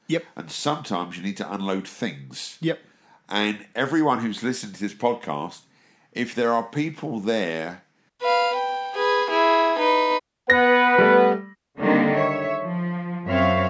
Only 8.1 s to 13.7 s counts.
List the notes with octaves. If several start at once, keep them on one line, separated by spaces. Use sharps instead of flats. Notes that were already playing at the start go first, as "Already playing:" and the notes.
B4 F5
G5
G#4 B4
E4 G#4
D#4 B4
B3 B4 F#5 A#6
G3 A3 B3
D3 D#3 G3 A#3 C4
C#5 E5
F3
F#2 C4 C#5 E5 F5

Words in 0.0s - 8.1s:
Yep. And sometimes you need to unload things. Yep. And everyone who's listened to this podcast, if there are people there